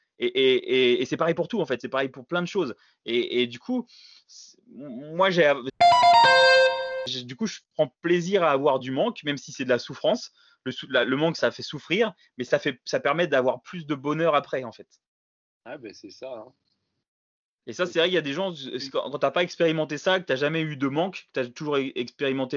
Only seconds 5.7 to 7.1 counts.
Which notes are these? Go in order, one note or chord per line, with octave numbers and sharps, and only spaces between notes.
F5
B5
F5
A#5
C5